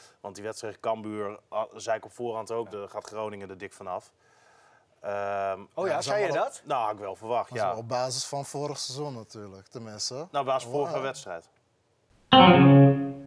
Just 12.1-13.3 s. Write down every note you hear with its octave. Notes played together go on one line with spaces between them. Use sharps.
C4
F#3
F3
C#3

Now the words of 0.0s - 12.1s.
Want die wedstrijd tegen Cambuur, ah, zei ik op voorhand ook, daar gaat Groningen er dik vanaf. Ehm Oh ja, Ja, zei je dat? nou, had ik wel verwacht, Dat is ja. wel op basis van vorig seizoen natuurlijk, tenminste. Nou, was vorige Wow. wedstrijd.